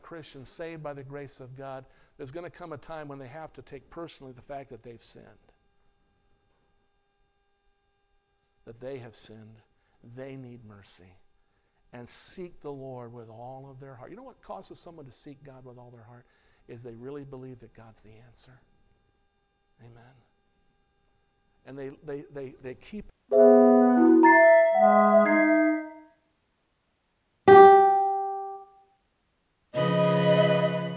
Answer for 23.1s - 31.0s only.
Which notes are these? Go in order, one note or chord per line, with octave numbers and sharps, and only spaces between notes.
B3 G#4 C5 E5
E4 F#4
E5 A#5 A6 C7
G#3 F#5
D#4 G#6 C7
G4
C#3 F3 B4 D#5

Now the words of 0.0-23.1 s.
Christian saved by the grace of God, there's going to come a time when they have to take personally the fact that they've sinned. That they have sinned. They need mercy. And seek the Lord with all of their heart. You know what causes someone to seek God with all their heart? Is they really believe that God's the answer. Amen and they, they, they, they keep